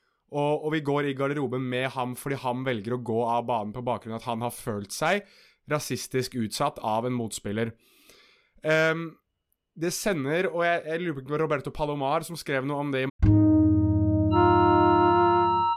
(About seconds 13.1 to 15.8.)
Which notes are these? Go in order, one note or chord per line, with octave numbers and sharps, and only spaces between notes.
F2 G#2 D#4
F4 A#5 E6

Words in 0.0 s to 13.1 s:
Og, og, vi går i garderoben med ham fordi han velger å gå av banen på bakgrunn av at han har følt seg rasistisk utsatt av en motspiller. Um, det sender, og jeg, jeg lurer på Roberto Palomar som skrev noe om det i